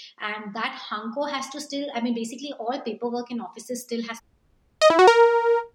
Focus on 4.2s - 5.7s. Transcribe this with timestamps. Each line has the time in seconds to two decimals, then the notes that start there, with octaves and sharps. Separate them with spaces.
4.81 D#5
4.90 E4
4.99 F#4
5.07 A#4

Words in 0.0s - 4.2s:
And that Hanko has to still, I mean, basically all paperwork in offices still has